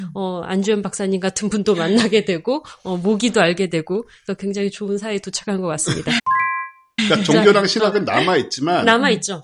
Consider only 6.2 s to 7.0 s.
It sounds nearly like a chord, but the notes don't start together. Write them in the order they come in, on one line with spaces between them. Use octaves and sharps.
C6 G#6 B6 D7